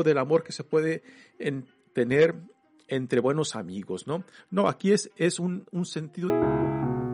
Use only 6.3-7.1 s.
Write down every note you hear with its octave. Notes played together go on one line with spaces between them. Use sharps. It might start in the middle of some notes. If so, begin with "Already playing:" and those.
Already playing: B2 E4 G#4
C#2
C#2
B2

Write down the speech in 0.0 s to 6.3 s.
del amor que se puede tener entre buenos amigos, ¿no? No, aquí es, un sentido